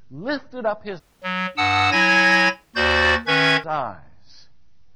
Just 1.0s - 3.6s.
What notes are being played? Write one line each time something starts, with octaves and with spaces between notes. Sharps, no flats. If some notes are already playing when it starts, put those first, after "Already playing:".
F#3
G2 F#5 A5 D#6 E6
F#3 E4 C#5 G#5 G#6 A#6
D#2 F#4 C5 D5 G6 A6
D#3 C#4 B4 E5 C#6 G#6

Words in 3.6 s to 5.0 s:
eyes.